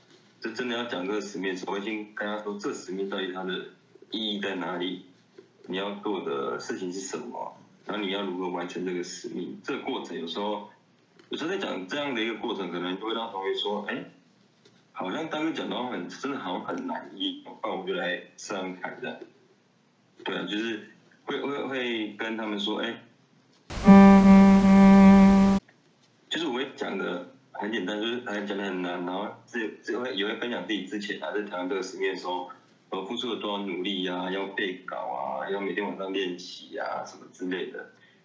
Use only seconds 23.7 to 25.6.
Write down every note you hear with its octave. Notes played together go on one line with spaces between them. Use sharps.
G3
G3
G3